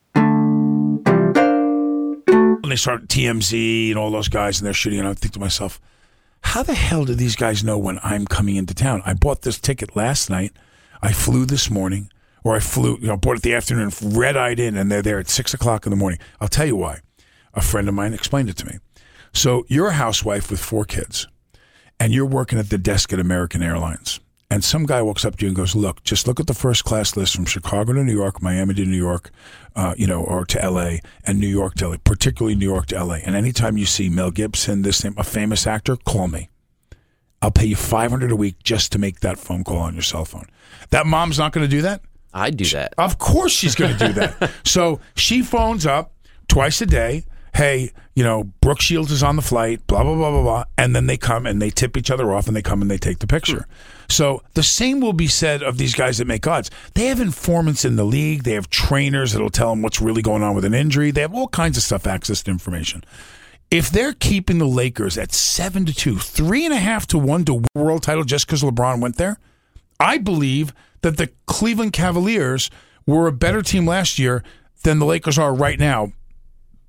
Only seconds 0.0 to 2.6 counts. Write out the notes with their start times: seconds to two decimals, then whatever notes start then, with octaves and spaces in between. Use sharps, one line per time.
0.16 D3 A3
1.06 C3 E3 F3 G3
1.35 D4 A#4 C5 F5
2.28 A3 F#4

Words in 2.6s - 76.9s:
And they start TMZ and all those guys, and they're shooting. And I think to myself, how the hell do these guys know when I'm coming into town? I bought this ticket last night. I flew this morning, or I flew, you know, bought it the afternoon, red eyed in, and they're there at six o'clock in the morning. I'll tell you why. A friend of mine explained it to me. So you're a housewife with four kids, and you're working at the desk at American Airlines. And some guy walks up to you and goes, "Look, just look at the first class list from Chicago to New York, Miami to New York, uh, you know, or to L.A. and New York to L.A., particularly New York to L.A. And anytime you see Mel Gibson, this name, a famous actor, call me. I'll pay you five hundred a week just to make that phone call on your cell phone. That mom's not going to do that. I'd do that. Of course she's going to do that. so she phones up twice a day. Hey, you know, Brooke Shields is on the flight, blah, blah, blah, blah, blah. And then they come and they tip each other off and they come and they take the picture. So the same will be said of these guys that make odds. They have informants in the league. They have trainers that'll tell them what's really going on with an injury. They have all kinds of stuff, access to information. If they're keeping the Lakers at seven to two, three and a half to one to world title just because LeBron went there, I believe that the Cleveland Cavaliers were a better team last year than the Lakers are right now.